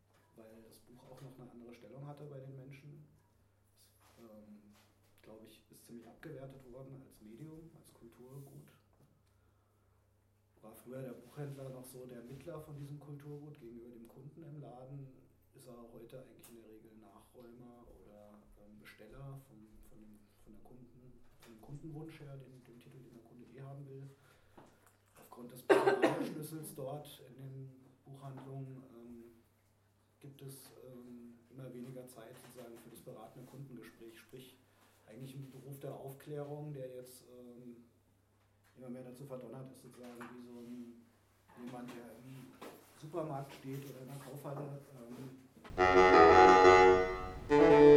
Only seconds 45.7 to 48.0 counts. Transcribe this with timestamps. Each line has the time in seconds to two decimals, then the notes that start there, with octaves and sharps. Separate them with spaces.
45.78 F#2
45.95 F#2
46.12 E2
46.29 F#2
46.47 F#2
46.64 F#2
47.51 D3
47.60 E3
47.70 D3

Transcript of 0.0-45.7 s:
weil das Buch auch noch eine andere Stellung hatte bei den Menschen. Das, ähm, glaube ich, ist ziemlich abgewertet worden als Medium, als Kulturgut. War früher der Buchhändler noch so der Mittler von diesem Kulturgut gegenüber dem Kunden im Laden, ist er heute eigentlich in der Regel Nachräumer oder ähm, Besteller vom, von, dem, von, der Kunden, von dem Kundenwunsch her, den, den Titel, den der Kunde eh haben will. Aufgrund des Personalschlüssels dort in den Buchhandlungen ähm, gibt es ähm, immer weniger Zeit sozusagen für das beratende Kundengespräch, sprich eigentlich ein Beruf der Aufklärung, der jetzt ähm, immer mehr dazu verdonnert ist, sozusagen wie so ein, jemand, der im Supermarkt steht oder in der Kaufhalle ähm,